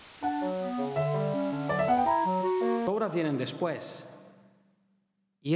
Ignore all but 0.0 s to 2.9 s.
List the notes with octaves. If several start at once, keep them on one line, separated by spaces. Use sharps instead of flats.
D4 F#5
F#3
B3
C#3
D3 E5
G3
C#4
D3
F#3 D5
E5
B3 F#5
G5
E4 A#5
F#3
F#4
A#3